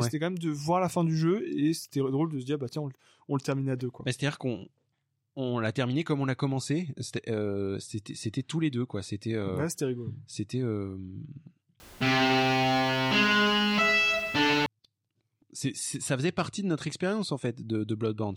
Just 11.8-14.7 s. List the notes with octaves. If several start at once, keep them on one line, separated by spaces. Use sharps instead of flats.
C3
G#3
E5
D3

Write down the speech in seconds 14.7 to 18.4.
c'est c'est- ça faisait partie de notre expérience en fait de, de Bloodborne.